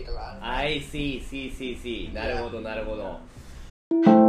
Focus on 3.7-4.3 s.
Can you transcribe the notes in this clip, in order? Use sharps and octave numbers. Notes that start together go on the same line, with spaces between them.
E4
A3 C5 G5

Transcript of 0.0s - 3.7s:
take a long time. I see, see, see, see. なるほど、なるほど。